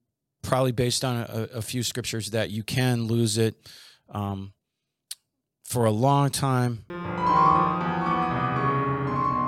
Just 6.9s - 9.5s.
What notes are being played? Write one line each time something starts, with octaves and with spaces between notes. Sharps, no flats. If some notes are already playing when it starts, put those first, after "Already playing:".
Already playing: F3
G1
B5
D#3 C6
C#6
D6
F3 D#6
E2
C#6
B3 D6
D#6
C2
D6
C#3 C#6
F1
B2 C6
C#6
C6
B2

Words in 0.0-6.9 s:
probably based on a, a, few scriptures that you can lose it um, for a long time.